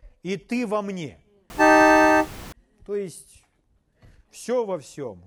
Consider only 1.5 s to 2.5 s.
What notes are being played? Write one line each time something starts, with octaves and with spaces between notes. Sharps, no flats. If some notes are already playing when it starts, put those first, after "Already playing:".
D#4 G4 A5